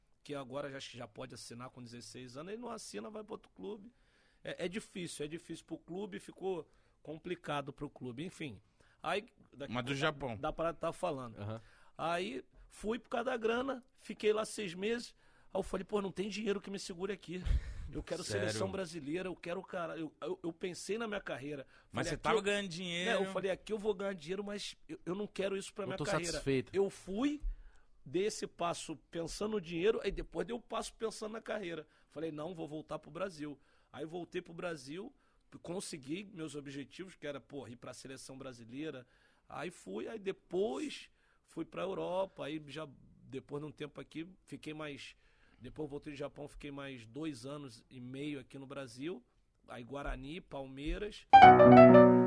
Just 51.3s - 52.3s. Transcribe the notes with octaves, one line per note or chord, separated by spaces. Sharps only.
G5
B1 F#5
D5
B2
F#5
E5
F#3
D5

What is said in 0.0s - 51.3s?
que agora já, acho que já pode assinar com 16 anos, ele não assina, vai para outro clube. É, é difícil, é difícil pro clube, ficou complicado pro clube. Enfim. Aí. Daqui Mas do Japão. Dá pra estar falando. Aham. Aí fui por causa da grana, fiquei lá seis meses. Aí eu falei, pô, não tem dinheiro que me segure aqui. Eu quero Sério? seleção brasileira, eu quero cara. Eu, eu, eu pensei na minha carreira. Mas Falei, você tava eu- ganhando dinheiro. né, eu falei, aqui eu vou ganhar dinheiro, mas eu, eu não quero isso pra Não minha tô carreira. satisfeito. Eu fui, dei esse passo pensando no dinheiro, aí depois dei o passo pensando na carreira. Falei, não, vou voltar pro Brasil. Aí voltei pro Brasil, consegui meus objetivos, que era, pô, ir pra seleção brasileira. Aí fui, aí depois fui pra Europa, aí já, depois de um tempo aqui, fiquei mais. Depois voltei do Japão, fiquei mais dois anos e meio aqui no Brasil. Aí Guarani, Palmeiras.